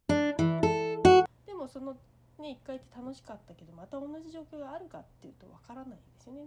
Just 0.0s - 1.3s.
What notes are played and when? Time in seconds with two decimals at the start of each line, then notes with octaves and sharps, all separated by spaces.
0.09 D4
0.39 E3
0.63 A4
1.05 F#4